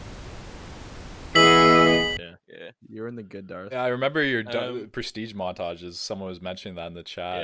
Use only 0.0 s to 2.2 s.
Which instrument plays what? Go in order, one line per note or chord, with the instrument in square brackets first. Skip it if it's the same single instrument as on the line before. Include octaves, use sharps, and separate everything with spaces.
[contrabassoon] E3 [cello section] B3 G#4 D#5 [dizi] E6 [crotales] B6 F#7